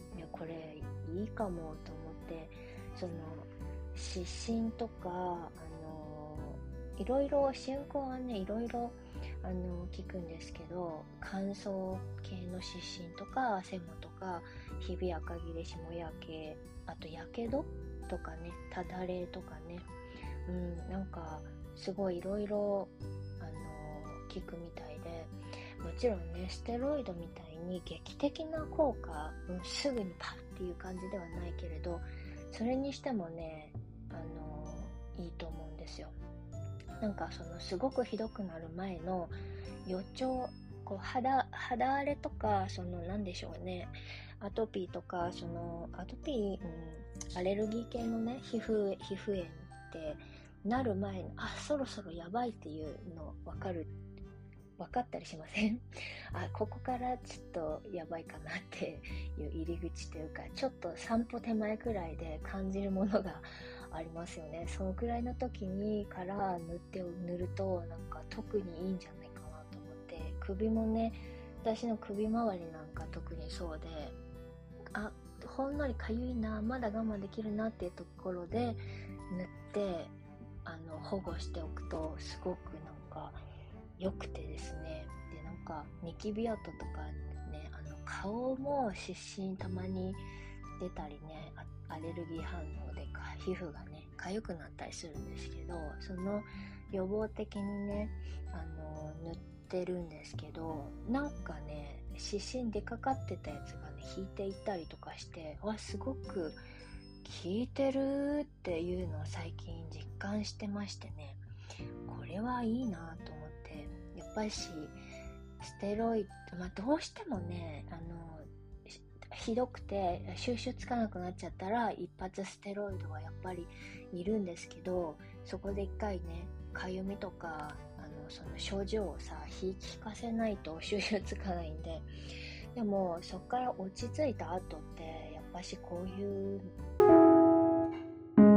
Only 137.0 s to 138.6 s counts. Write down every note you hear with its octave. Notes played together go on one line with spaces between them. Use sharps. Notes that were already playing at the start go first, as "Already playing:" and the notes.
Already playing: F#4 G#4
E4
G#3